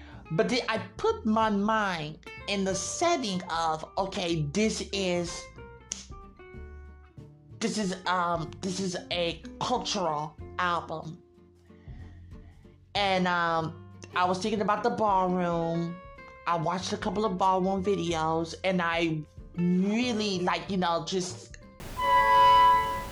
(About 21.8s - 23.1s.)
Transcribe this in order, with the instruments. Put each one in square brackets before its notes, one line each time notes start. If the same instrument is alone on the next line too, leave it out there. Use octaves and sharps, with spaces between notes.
[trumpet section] A4 C#5 B5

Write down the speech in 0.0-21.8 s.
But then I put my mind in the setting of okay, this is this is um this is a cultural album. And um I was thinking about the ballroom. I watched a couple of ballroom videos and I really like, you know, just